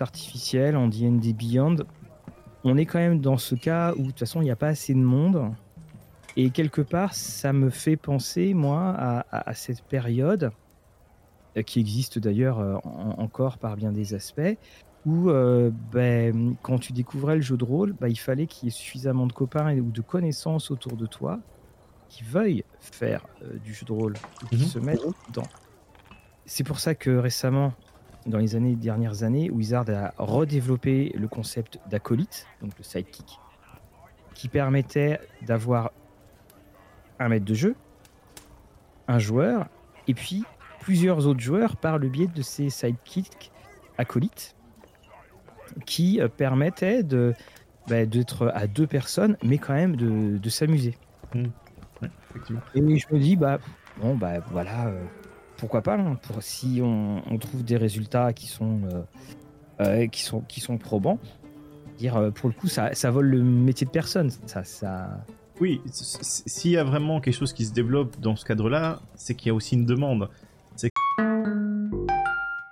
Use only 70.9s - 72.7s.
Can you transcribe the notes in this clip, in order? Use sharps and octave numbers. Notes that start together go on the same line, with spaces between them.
C#6
A3
G#3
G1
G5
F6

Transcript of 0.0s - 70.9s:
artificielle en D&D Beyond, on est quand même dans ce cas où de toute façon il n'y a pas assez de monde. Et quelque part, ça me fait penser, moi, à cette période euh, qui existe d'ailleurs euh, encore par bien des aspects, où euh, ben, quand tu découvrais le jeu de rôle, ben, il fallait qu'il y ait suffisamment de copains ou de connaissances autour de toi qui veuillent faire du jeu de rôle, qui mhm. se mettent dedans. C'est pour ça que récemment, dans les années dernières années, Wizard a redéveloppé le concept d'acolyte, donc le sidekick, qui permettait d'avoir un maître de jeu, un joueur, et puis plusieurs autres joueurs par le biais de ces sidekicks acolytes qui euh, permettaient de bah, d'être à deux personnes, mais quand même de, de s'amuser. Mmh. et je me dis, bah, bon, bah voilà, euh, pourquoi pas, hein, pour, si on, on, trouve des résultats qui sont, euh, qui sont, qui sont probants, dire, pour le coup, ça, ça vole le métier de personne. Ça, ça... Oui, s'il y a vraiment quelque chose qui se développe dans ce cadre-là, c'est qu'il y a aussi une demande c'est